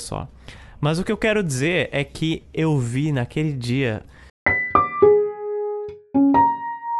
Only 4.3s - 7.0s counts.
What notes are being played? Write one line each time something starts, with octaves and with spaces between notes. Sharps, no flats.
B6
D6
G#4
C#4
A#5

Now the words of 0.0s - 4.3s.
só. Mas o que eu quero dizer é que eu vi naquele dia